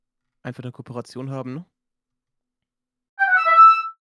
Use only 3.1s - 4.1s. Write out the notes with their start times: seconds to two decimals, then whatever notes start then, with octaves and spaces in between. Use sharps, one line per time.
3.19 G5
3.28 F#5
3.37 E6
3.46 E5
3.55 E6